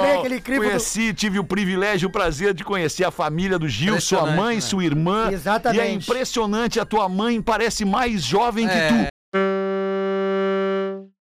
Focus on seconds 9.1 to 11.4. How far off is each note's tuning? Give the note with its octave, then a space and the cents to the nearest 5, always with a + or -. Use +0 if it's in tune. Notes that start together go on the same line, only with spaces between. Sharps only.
G3 -20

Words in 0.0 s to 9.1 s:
fumei aquele crivo do- Conheci, tive o privilégio e o prazer de conhecer a família do Gil, sua mãe, né? sua irmã. Exatamente. E é impressionante, a tua mãe parece mais jovem que tu.